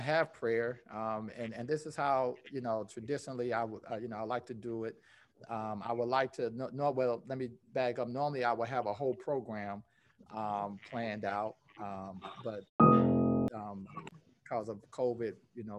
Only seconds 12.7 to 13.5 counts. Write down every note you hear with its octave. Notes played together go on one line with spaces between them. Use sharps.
F1 D#6